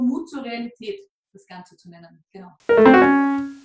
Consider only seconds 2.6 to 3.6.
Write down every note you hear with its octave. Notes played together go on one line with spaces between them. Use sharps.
A#4
A3
C4
F#4
C#4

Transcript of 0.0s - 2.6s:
Mut zur Realität das Ganze zu nennen. Genau.